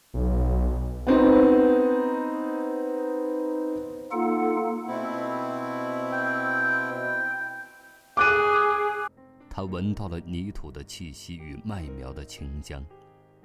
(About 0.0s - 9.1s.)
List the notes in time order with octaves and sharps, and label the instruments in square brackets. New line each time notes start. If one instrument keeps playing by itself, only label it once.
[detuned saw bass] B1
[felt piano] B3 C4 D#4
[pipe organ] A#3 D#4 F4 A4 F#5
[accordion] B2 C4 E4
[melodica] G5
[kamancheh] G#4 [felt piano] D6 F#6 D#7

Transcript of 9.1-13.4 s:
他闻到了泥土的气息与麦苗的清香。